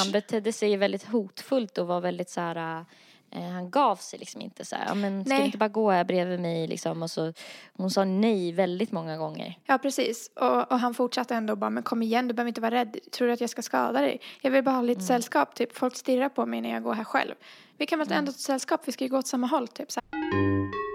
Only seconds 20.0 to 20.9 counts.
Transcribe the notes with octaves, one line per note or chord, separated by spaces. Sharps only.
D#4
F4
G2 G4
G#4